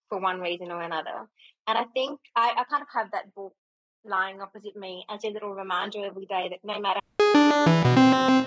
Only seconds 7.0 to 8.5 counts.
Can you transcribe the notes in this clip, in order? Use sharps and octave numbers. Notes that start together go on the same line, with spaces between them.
G#4
D4
E3
B2
C4